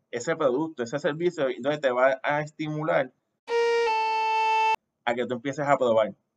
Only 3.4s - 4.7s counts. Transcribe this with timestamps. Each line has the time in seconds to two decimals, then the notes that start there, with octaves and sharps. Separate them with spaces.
3.50 A#4
3.86 A4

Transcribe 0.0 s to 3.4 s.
ese producto, ese servicio, entonces te va a estimular